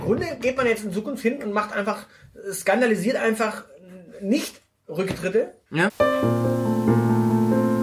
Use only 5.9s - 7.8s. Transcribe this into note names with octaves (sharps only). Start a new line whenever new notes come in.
C4 D5
A#2
C4
A3
A#2
A3
A3
C4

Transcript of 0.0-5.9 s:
Grunde geht man jetzt in Zukunft hin und macht einfach, skandalisiert einfach nicht Rücktritte Ja.